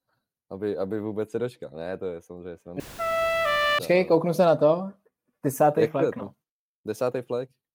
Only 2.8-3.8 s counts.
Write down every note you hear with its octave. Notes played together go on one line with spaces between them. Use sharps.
E5
D5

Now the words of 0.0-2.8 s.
aby, aby vůbec se dočkal. Ne, to je samozřejmě sranda.